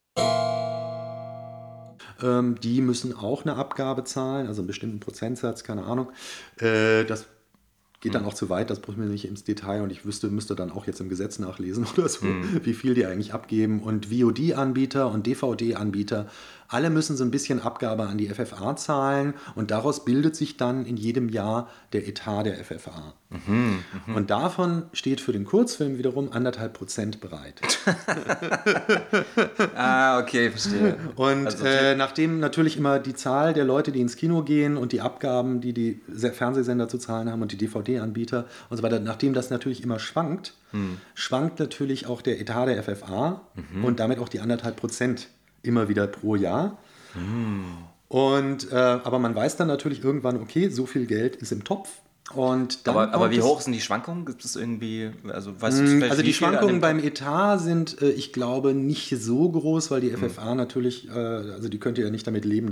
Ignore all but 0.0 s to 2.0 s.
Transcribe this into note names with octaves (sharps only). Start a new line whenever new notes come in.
A#2 E3 E4 F4 A#4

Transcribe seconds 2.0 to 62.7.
Ähm, die müssen auch eine Abgabe zahlen, also einen bestimmten Prozentsatz, keine Ahnung. Äh, das geht dann auch zu weit, das brauchen wir nicht ins Detail und ich wüsste, müsste dann auch jetzt im Gesetz nachlesen oder so, wie viel die eigentlich abgeben. Und VOD-Anbieter und DVD-Anbieter, alle müssen so ein bisschen Abgabe an die FFA zahlen und daraus bildet sich dann in jedem Jahr der Etat der FFA. Und davon steht für den Kurzfilm wiederum anderthalb Prozent bereit. Ah, okay, verstehe. Und Also, äh, nachdem natürlich immer die Zahl der Leute, die ins Kino gehen und die Abgaben, die die Se- Fernsehsender zu zahlen haben und die DVD-Anbieter und so weiter, nachdem das natürlich immer schwankt, Hm. schwankt natürlich auch der Etat der FFA Mhm. und damit auch die anderthalb Prozent immer wieder pro Jahr. Hm. Und, äh, aber man weiß dann natürlich irgendwann, okay, so viel Geld ist im Topf. Und aber, aber wie hoch sind die Schwankungen? Gibt es irgendwie, also weißt du Mm, Also die Schwankungen beim Etat sind, äh, ich glaube, nicht so groß, weil die. FFA natürlich, äh, also die könnte ja nicht damit leben,